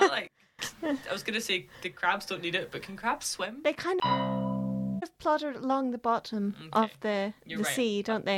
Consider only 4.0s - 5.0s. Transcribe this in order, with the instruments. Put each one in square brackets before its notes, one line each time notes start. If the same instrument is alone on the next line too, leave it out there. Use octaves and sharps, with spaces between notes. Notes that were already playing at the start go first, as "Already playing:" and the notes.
[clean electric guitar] C2 B5